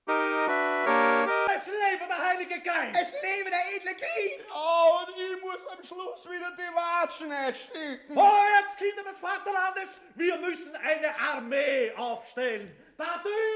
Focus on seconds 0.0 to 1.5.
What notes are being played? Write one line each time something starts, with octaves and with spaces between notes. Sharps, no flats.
D#4 G4 A#4 D#5
D4 F#4 B4 E5
A#3 D4 G4 A#4 C#5
G4 A#4 D#5